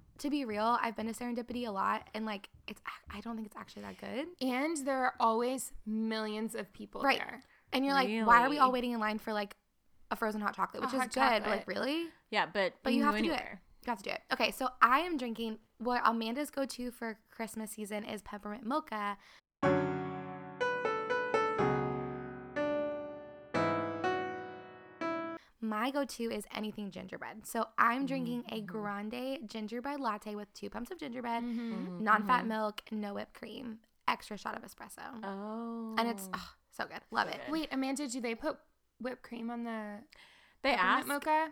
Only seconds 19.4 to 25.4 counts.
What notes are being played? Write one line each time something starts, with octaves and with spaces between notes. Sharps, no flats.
F#2 D3 F#3 C#5
B4
A4
B4
A4
C#2 B2 F#3 G#4
D4
G#2 E3 E4
F#4
E4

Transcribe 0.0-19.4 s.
To be real, I've been to Serendipity a lot, and like, it's. I don't think it's actually that good. And there are always millions of people Right. there. And you're like, why are we all waiting in line for like a frozen hot chocolate, A which is hot good. But like, really? Yeah, but But you can have go to do it. anywhere. You have to do it. Okay, so I am drinking what Amanda's go to for Christmas season is peppermint mocha.